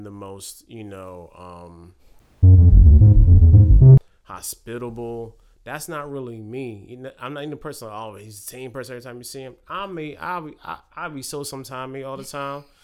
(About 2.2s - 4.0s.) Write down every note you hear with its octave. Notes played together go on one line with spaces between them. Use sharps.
F#2
F2
G1
D2
G#2
D1
F2
E2
G#2
G#1
C3